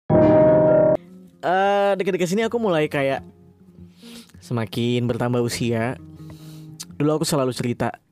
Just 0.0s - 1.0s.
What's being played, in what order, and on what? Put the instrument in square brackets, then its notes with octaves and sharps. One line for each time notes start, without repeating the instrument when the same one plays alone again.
[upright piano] D2 C3 F3 B3 D#4 [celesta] D#5 G5
[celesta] C5 D#5
C5 D#5
B4 D5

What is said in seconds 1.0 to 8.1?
Uh, dekat-dekat sini aku mulai kayak semakin bertambah usia. Dulu aku selalu cerita